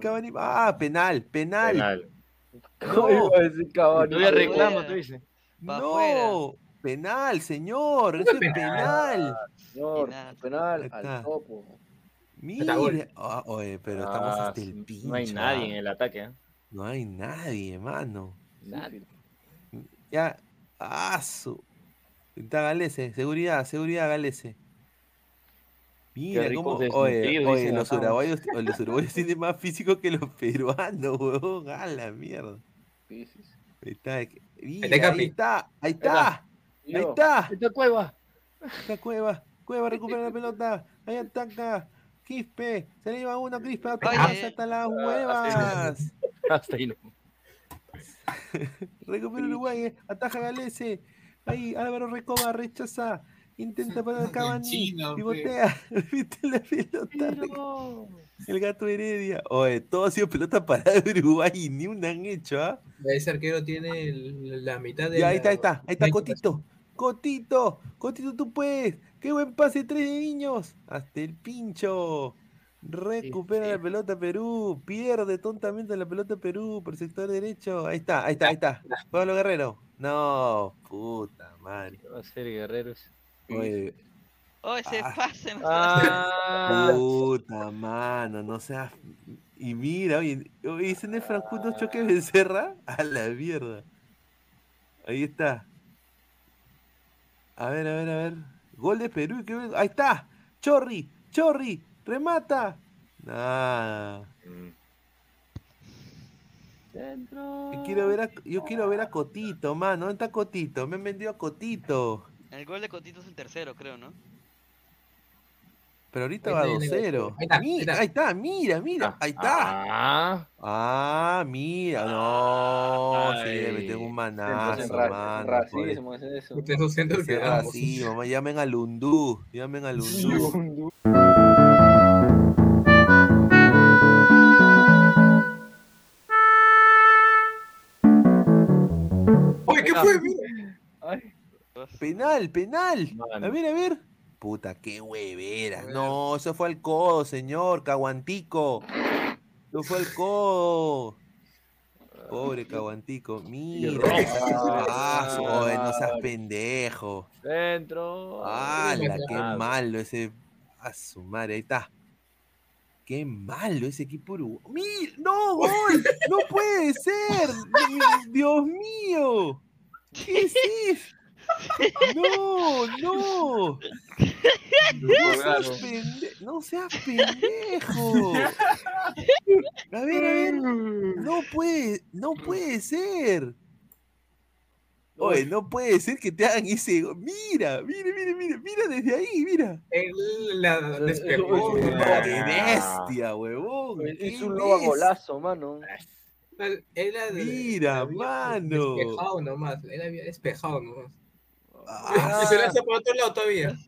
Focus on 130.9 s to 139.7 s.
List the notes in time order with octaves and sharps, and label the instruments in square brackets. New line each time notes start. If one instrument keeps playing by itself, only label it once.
[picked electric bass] A2
[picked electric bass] F#2 B2 [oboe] E5
[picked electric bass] E2 A2
A2 D3
E2 A2
A2
F#2
B2
E2 A2
E2 A2
[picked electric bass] E2 A2 [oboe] D5
[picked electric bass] F#2 [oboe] B4
[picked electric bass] E2 A2
[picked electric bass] A2 D3 [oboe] F#4
[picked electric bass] B2
[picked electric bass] A2 D3 [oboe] B4
[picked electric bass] A2 D3
A3 D4
F#3 B3
B3
E3 A3
E3 A3
[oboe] A4
[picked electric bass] A3 D4
F#3 B3
E3 A3
D3 F#3
E2
F#2
A3
D3 F#3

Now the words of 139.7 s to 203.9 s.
Oye, ¿qué fue? Penal, penal. Mano. A ver, a ver. Puta, qué huevera. No, eso fue al codo, señor, caguantico. Eso fue al codo. Pobre caguantico. Mira. Ah, oye, no seas pendejo. Dentro. ¡Hala! ¡Qué Ah, malo ese! A su madre, ahí está. ¡Qué malo ese equipo uruguayo! ¡Mira! ¡No, gol! ¡No puede ser! ¡Dios mío! ¿Qué es eso? ¡No, no! ¡No seas, pende- no seas pendejo! A ver, a ver. No puede, no puede ser. Oye, no puede ser que te hagan ese. Mira, mira, mira, mira, mira desde ahí, mira. Él la despegó. ¡Qué bestia, huevón! Es un lobo golazo, mano. Él era de- Mira, había mano. Despejado nomás. Él había despejado nomás. Ah. Se lanza para otro lado todavía.